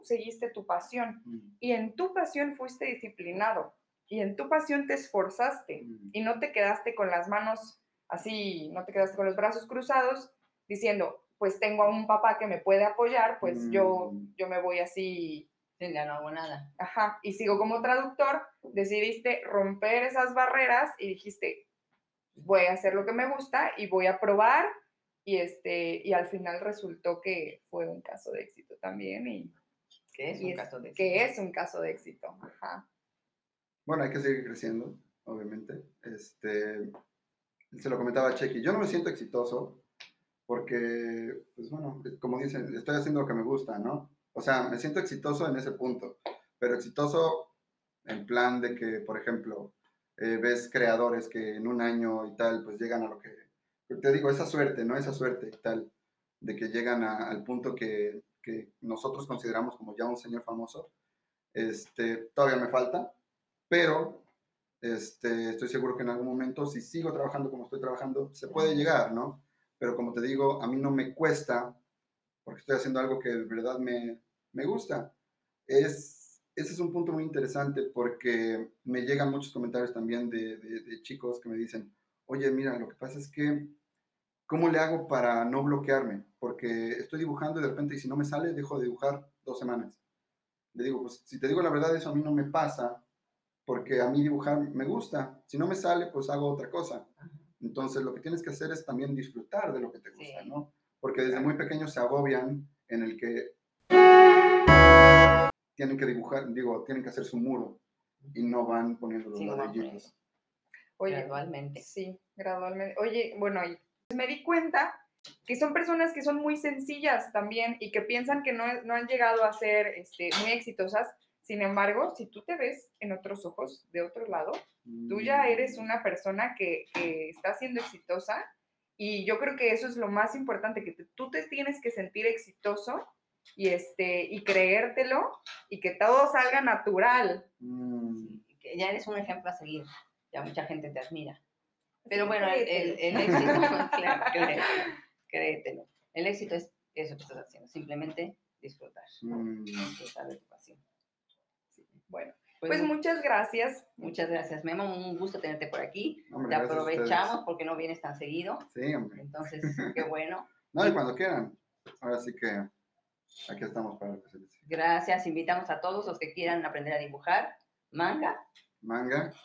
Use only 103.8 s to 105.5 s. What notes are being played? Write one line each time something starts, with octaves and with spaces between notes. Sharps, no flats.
F#4 G#4
D2 C#4 E4 B4 C#5 B5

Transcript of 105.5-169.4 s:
tienen que dibujar, digo, tienen que hacer su muro y no van poniendo los ladrillitos. Oye, gradualmente. Sí, gradualmente. Oye, bueno, me di cuenta que son personas que son muy sencillas también y que piensan que no, no han llegado a ser este, muy exitosas. Sin embargo, si tú te ves en otros ojos, de otro lado, tú ya mm. eres una persona que, que está siendo exitosa y yo creo que eso es lo más importante, que tú te tienes que sentir exitoso y, este, y creértelo y que todo salga natural. Mm. que ya eres un ejemplo a seguir ya mucha gente te admira. Pero bueno, el, el, éxito, claro, créetelo, El éxito es eso que estás haciendo, simplemente disfrutar, mm. disfrutar de tu pasión. Bueno, pues, pues, muchas gracias. Muchas gracias, Memo. Un gusto tenerte por aquí. te aprovechamos porque no vienes tan seguido. Sí, hombre. Entonces, qué bueno. no, y cuando quieran. Ahora sí que aquí estamos para lo que se les Gracias. Invitamos a todos los que quieran aprender a dibujar manga Manga.